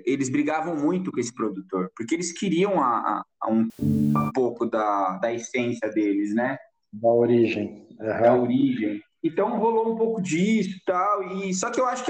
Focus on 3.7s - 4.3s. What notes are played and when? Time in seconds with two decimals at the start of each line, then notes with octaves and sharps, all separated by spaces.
3.79 D3 A3 D4
4.15 D6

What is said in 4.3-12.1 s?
pouco da, da essência deles, né? Da origem. Uhum. Da origem. Então rolou um pouco disso tal, e só que eu acho que